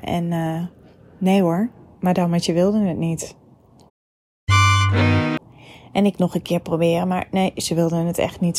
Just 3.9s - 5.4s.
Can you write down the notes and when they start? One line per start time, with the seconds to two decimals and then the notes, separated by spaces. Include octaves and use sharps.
4.48 G2 C6 D6 F#6
4.91 B2 D#3 D#4